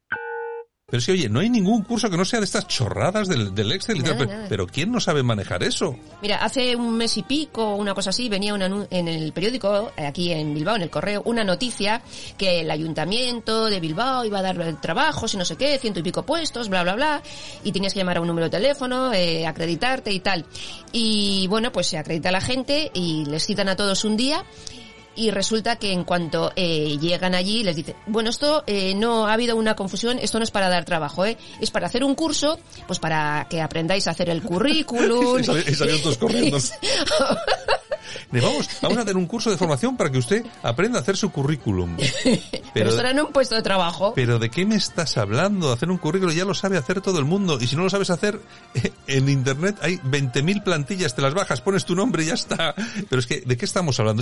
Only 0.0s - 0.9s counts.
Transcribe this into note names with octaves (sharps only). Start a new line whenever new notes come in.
A#4 G#5 A5 F#6 G6